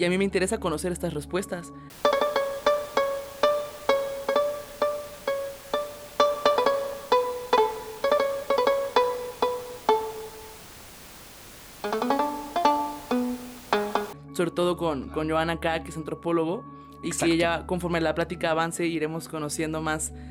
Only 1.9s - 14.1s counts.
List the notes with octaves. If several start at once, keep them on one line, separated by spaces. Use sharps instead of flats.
D5
C#5
D5
C#5
D5
C#5
D5
C#5
C#5
D5
D5
C#5
D5
D5
D5
B4
C#5
B4
B4
A4
C#5
D5
C#5
C#5
B4
C#5
B4
B4
A4
G#3
A3
B3
C#4
D4
F4
D4
B3
G#3
G#3